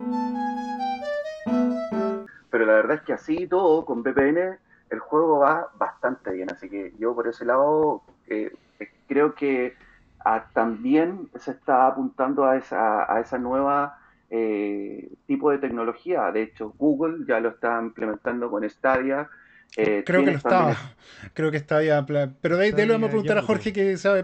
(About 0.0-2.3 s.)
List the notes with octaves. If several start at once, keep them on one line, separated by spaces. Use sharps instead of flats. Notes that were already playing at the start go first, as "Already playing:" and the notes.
Already playing: A3 B3
A5
G#5
G#5
G5
D5
D#5
A3 B3 E5
E5
G3 A3 E5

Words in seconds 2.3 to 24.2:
pero la verdad es que así y todo, con VPN, el juego va bastante bien, así que yo por ese lado eh, eh, creo que ah, también se está apuntando a esa, a esa nueva eh, tipo de tecnología. De hecho, Google ya lo está implementando con Stadia. Eh, Creo que lo tienes estaba. también- Creo que pla- Pero de ahí, de ahí le vamos a Stadia preguntar a Jorge que sabe